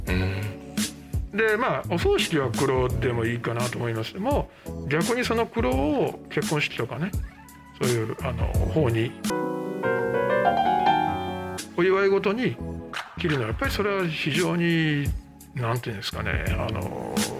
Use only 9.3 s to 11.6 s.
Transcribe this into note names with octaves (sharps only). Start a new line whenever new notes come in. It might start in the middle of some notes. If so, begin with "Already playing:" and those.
Already playing: D#3 F#3 B4
C4
G3
B2 A#4 C5
A#4 C5
C2
B4 C#5
G3
C5 D5
D#2 F5 G5
G5
F#3 F#5 G#5
G#5
D#3 G5 A5
F#2
F#3